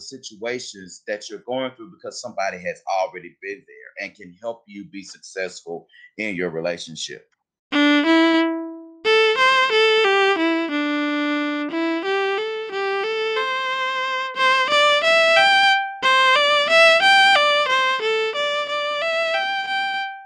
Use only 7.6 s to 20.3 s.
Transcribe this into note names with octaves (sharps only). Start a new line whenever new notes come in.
D4
E4
A4
C5
A4
G4
E4
D4
E4
G4
A4
G4
A4
C5
C5
D5
E5
G5
C5
D5
E5
G5
D5
C5
A4
D5
D5
E5
G5
G5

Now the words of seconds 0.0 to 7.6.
situations that you're going through because somebody has already been there and can help you be successful in your relationship.